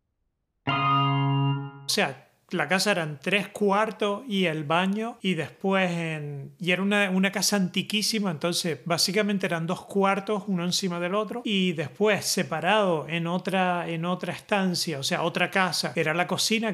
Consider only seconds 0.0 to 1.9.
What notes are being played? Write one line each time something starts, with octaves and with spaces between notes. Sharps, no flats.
C#3 F5 C6 D#6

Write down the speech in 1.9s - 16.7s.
sea, la casa eran tres cuartos y el baño y después en... y era una, una, casa antiquísima entonces básicamente eran dos cuartos uno encima del otro y después separado en otra en otra estancia o sea otra casa era la cocina